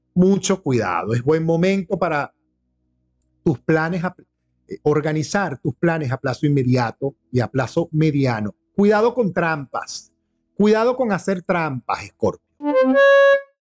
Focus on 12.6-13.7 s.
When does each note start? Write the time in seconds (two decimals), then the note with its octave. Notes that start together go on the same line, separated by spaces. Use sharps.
12.63 D4
12.73 C5
12.83 C4
12.94 C#5